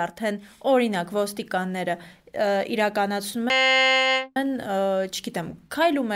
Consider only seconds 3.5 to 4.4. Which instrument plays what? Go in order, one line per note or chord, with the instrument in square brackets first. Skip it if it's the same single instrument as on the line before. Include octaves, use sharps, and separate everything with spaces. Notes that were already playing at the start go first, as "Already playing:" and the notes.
Already playing: [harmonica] C4